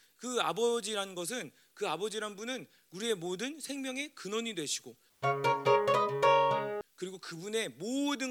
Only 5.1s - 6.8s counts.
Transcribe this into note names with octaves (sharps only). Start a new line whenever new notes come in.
C#3 C#5 F5
A#4 C#5
G#3 A#4 C#5
C#5
B4 D#5
C#3
A#4 C#5
G#3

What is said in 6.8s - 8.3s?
그리고 그분의 모든